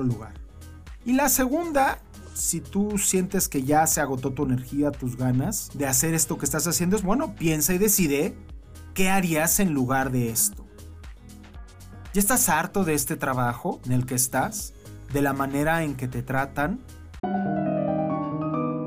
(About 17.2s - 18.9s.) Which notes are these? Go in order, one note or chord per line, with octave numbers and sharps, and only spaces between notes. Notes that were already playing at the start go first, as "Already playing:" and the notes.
G3 F#5
F#5
D#3 F5
E5
C4 D#5
D5
D#3 G5
G5
D4 C#6
D#3
D#6
B3 D6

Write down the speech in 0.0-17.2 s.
lugar. Y la segunda, si tú sientes que ya se agotó tu energía, tus ganas de hacer esto que estás haciendo, es bueno, piensa y decide qué harías en lugar de esto. ¿Ya estás harto de este trabajo en el que estás? ¿De la manera en que te tratan?